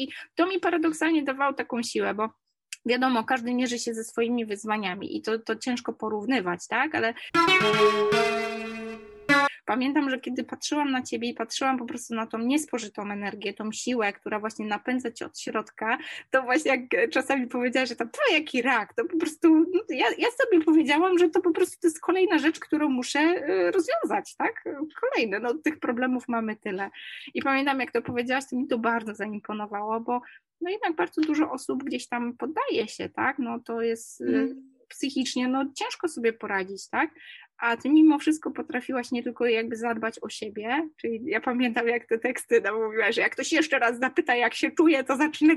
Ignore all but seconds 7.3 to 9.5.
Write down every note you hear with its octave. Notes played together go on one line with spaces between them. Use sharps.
E4
F#4
G#3
G#3
A3
C#4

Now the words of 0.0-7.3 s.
I to mi paradoksalnie dawało taką siłę, bo wiadomo, każdy mierzy się ze swoimi wyzwaniami i to, to ciężko porównywać, tak? Ale